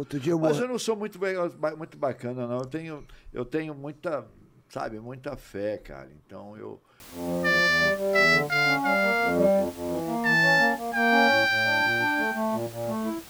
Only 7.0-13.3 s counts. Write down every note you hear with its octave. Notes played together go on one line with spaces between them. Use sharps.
F2
F3
E2 D5
E2
G3
G3
E2 E5
D3
D3 F5
C#4
G3 F5
A#3
F2
G3
F2
F2
E3
A#3
E3 A5
C#4
A#3
A#3
A#3 G5
C#4
A2
A2
D4
A#2
D4
A3
A3
A#2
A#2
A3
E4